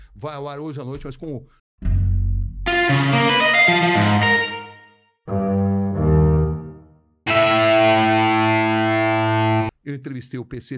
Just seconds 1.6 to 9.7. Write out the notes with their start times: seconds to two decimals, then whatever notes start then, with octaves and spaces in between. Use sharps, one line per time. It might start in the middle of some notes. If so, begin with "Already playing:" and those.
1.82 F#1 F3
2.67 F4
2.89 C#3
3.13 A#3
3.29 B4
3.41 D#5
3.55 F5
3.68 F3
3.83 F3
3.95 G#2
4.23 A#4
5.27 G2
5.95 D#2
7.27 A2 E5